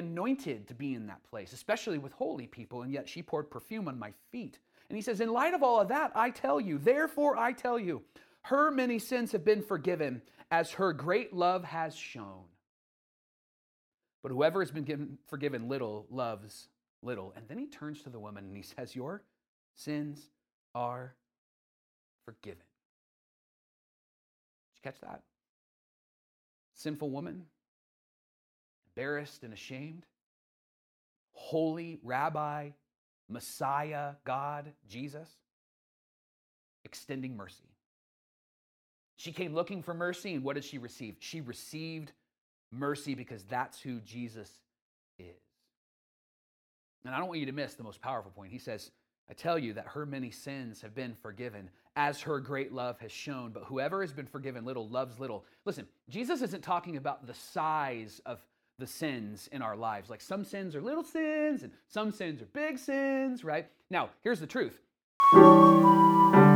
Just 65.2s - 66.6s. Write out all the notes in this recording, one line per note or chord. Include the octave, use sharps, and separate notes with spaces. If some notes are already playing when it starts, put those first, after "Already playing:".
Already playing: C#6
E3 G3 D4 G4 C#5
B5
D3 G3 A5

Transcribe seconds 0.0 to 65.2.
anointed to be in that place, especially with holy people, and yet she poured perfume on my feet. And he says, In light of all of that, I tell you, therefore I tell you, her many sins have been forgiven, as her great love has shown. But whoever has been given, forgiven little loves little. And then he turns to the woman and he says, Your sins are forgiven. Did you catch that? Sinful woman, embarrassed and ashamed. Holy Rabbi, Messiah, God, Jesus, extending mercy. She came looking for mercy, and what did she receive? She received mercy because that's who Jesus is. And I don't want you to miss the most powerful point. He says, I tell you that her many sins have been forgiven as her great love has shown. But whoever has been forgiven little loves little. Listen, Jesus isn't talking about the size of the sins in our lives. Like some sins are little sins and some sins are big sins, right? Now, here's the truth